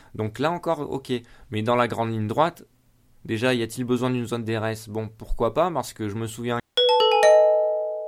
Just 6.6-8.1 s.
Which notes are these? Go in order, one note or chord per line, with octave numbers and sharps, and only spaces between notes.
B4
A5
A4
G#5
D#5